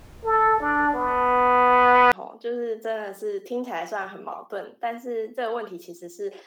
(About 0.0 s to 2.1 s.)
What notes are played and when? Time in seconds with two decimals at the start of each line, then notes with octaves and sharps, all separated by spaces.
0.25 A4
0.60 D4
0.94 B3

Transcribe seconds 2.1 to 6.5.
吼，就是真的是听起来虽然很矛盾，但是这个问题其实是